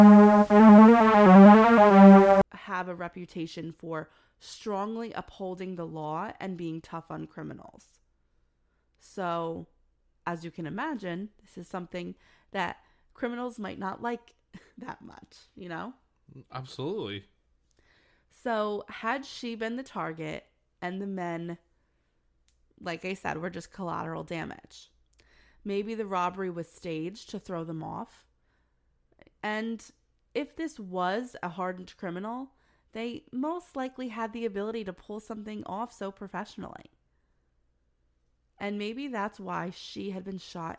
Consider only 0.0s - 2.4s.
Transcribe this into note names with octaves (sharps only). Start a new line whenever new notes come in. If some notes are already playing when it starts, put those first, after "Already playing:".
Already playing: G#3
G#3
A3
G#3
A3
A#3
A3
G#3
F#3
G3
G#3
A3
A#3
G#3
G3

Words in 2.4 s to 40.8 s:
have a reputation for strongly upholding the law and being tough on criminals. So, as you can imagine, this is something that criminals might not like that much, you know? Absolutely. So, had she been the target and the men, like I said, were just collateral damage? Maybe the robbery was staged to throw them off. And if this was a hardened criminal, they most likely had the ability to pull something off so professionally. And maybe that's why she had been shot